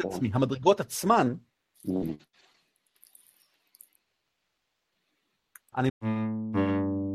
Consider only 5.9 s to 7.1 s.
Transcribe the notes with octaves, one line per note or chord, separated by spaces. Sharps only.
A2
G2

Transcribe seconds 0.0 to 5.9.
עצמי. המדרגות עצמן, אני